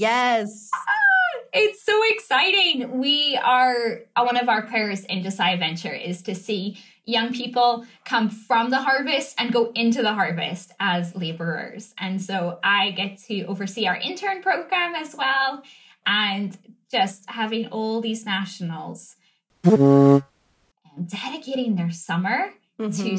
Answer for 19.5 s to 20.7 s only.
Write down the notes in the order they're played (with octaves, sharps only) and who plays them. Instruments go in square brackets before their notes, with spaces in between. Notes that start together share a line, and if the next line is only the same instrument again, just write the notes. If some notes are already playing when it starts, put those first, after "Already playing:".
[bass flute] F3
A3
C#3